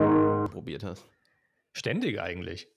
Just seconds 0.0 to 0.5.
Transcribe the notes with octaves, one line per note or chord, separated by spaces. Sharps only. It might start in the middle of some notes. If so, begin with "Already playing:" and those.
Already playing: G#2 D#3 G#3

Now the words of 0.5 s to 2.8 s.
du probiert hast? Ständig eigentlich.